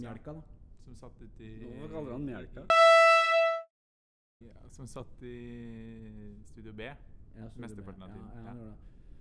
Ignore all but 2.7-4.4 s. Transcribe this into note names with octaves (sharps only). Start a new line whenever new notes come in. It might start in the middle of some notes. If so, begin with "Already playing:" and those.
Already playing: E5